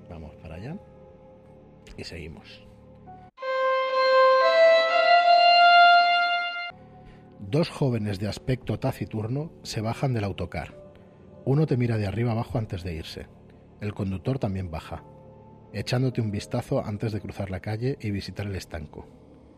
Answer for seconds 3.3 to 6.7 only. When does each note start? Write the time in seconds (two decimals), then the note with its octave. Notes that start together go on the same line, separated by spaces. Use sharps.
3.41 C5
3.91 C5
4.42 E5
4.93 F5